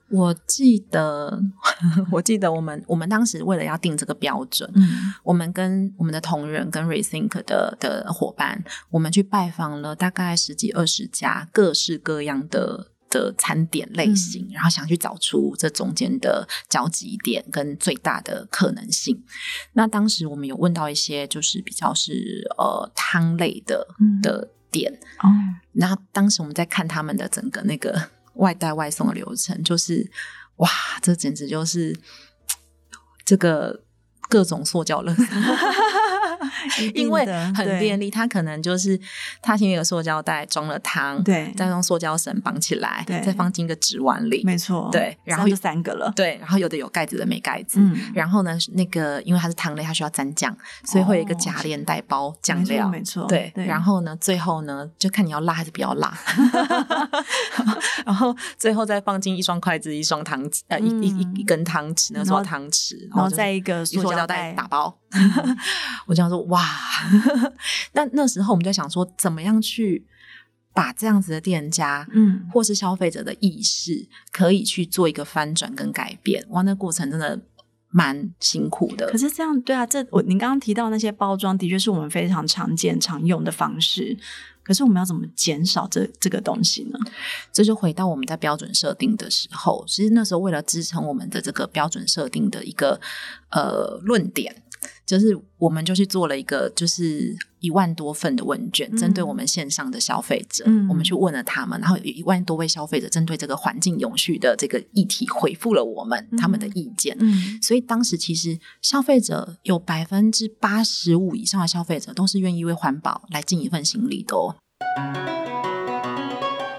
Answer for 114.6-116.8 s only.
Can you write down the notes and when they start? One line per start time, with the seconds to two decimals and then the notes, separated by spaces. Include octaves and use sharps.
114.81 F#5
114.96 C#3
115.14 F#3
115.27 E4
115.46 B3
115.64 F#3
115.87 B3
116.03 B2
116.17 C#4
116.30 B3
116.42 C#5
116.59 G5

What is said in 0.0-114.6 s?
我记得，我记得我们我们当时为了要定这个标准，嗯，我们跟我们的同仁跟 Rethink 的的伙伴，我们去拜访了大概十几二十家各式各样的。的餐点类型，嗯，然后想去找出这中间的交集点跟最大的可能性。那当时我们有问到一些，就是比较是呃汤类的的点哦。那当时我们在看他们的整个那个外带外送的流程，就是哇，这简直就是这个各种塑胶垃圾。因为很便利，它可能就是它先有个塑胶袋装了汤，对，再用塑胶绳绑起来，对，再放进一个纸碗里，没错，对，然后就三个了，对，然后有的有盖子的没盖子，嗯，然后呢，那个因为它是汤类，它需要沾酱，所以会有一个夹链袋包酱料，没错，对，然后呢，最后呢，就看你要辣还是不要辣，然后最后再放进一双筷子、一双汤匙，呃，一一一根汤匙，那双汤匙，然后再一个塑胶袋打包，我这样说哇。那那时候我们就想说，怎么样去把这样子的店家，嗯，或是消费者的意识，可以去做一个翻转跟改变。哇，那过程真的蛮辛苦的。可是这样，对啊，这我您刚刚提到那些包装，的确是我们非常常见、常用的方式。可是我们要怎么减少这这个东西呢？这就回到我们在标准设定的时候，其实那时候为了支撑我们的这个标准设定的一个呃论点。就是，我们就去做了一个，就是一万多份的问卷，针对我们线上的消费者，嗯，我们去问了他们，然后有一万多位消费者针对这个环境永续的这个议题回复了我们他们的意见。嗯，所以当时其实消费者有百分之八十五以上的消费者都是愿意为环保来尽一份心力的哦。